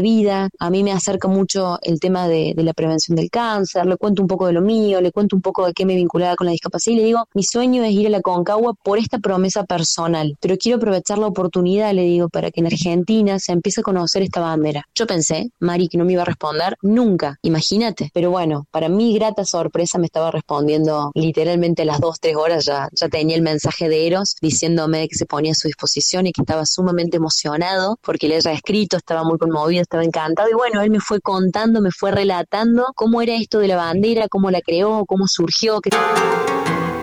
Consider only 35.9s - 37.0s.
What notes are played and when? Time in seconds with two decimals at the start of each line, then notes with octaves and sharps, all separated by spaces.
35.91 F4 G#4 A4 C5 D5 F#5
36.16 C4 G4 A#4 C5 F5
36.32 C5
36.47 C#4
36.66 E2 B3 C6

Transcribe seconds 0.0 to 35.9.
vida, a mí me acerca mucho el tema de, la prevención del cáncer, le cuento un poco de lo mío, le cuento un poco de qué me vinculaba con la discapacidad y le digo, mi sueño es ir a la Concagua por esta promesa personal, pero quiero aprovechar la oportunidad, le digo, para que en Argentina se empiece a conocer esta bandera. Yo pensé, Mari, que no me iba a responder nunca, imagínate, pero bueno, para mi grata sorpresa me estaba respondiendo literalmente a las dos, tres horas, ya, ya tenía el mensaje de Eros diciéndome que se ponía a su disposición y que estaba sumamente emocionado porque le haya escrito, estaba muy conmovido, estaba encantado y bueno, él me fue contando, me fue relatando cómo era esto de la bandera, cómo la creó, cómo surgió, qué